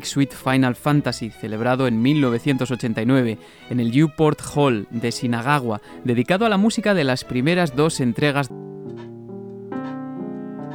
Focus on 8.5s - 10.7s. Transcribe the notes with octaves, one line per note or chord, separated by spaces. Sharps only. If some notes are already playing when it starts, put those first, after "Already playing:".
Already playing: D3 G3
A#2
G3
D3 C4
F3 G#3
D3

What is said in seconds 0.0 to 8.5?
Suite Final Fantasy, celebrado en 1989 en el Newport Hall de Shinagawa, dedicado a la música de las primeras dos entregas